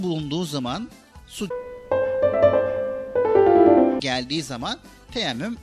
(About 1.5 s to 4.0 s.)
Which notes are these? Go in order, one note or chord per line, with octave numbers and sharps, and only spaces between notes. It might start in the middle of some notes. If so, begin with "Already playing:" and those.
Already playing: B4
C5
D5
E5
D5
C5
B4
A4
G4
F4
E4
D4
C4